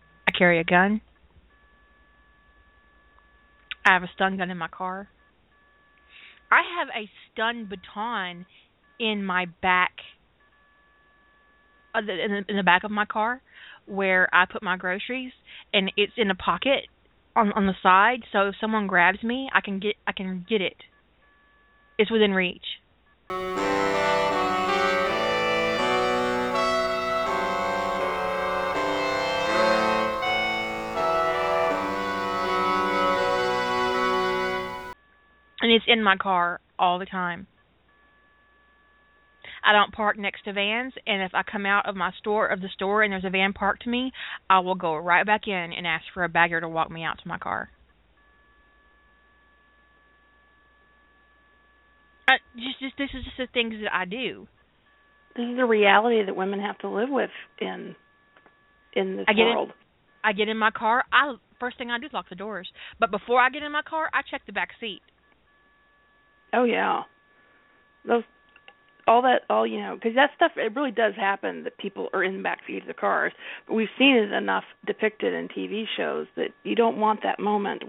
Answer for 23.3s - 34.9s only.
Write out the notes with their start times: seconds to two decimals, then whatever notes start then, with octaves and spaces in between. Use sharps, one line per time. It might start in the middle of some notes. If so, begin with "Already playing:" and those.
Already playing: F#3
23.55 G2 E3 C4
23.92 D4
24.29 G2 F#3 F#4
24.67 G4
25.03 A2 E3 D5
25.77 B2 F#3
26.51 B2 F#3 E5
26.88 E5
27.25 G2 F#3 C5
27.99 F#2 D3 F#3
28.73 G2 E3 C5
29.47 A2 F#3
30.21 A2 E3 F#5
30.95 F#2 E3 E5
31.32 D5
31.68 G2 F#3 B4
32.43 G2 F#3
33.16 B2 F#3
33.90 B2 F#3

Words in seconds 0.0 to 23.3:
I carry a gun. I have a stun gun in my car. I have a stun baton in my back, uh, in the, in the back of my car, where I put my groceries, and it's in a pocket on on the side. So if someone grabs me, I can get I can get it. It's within reach,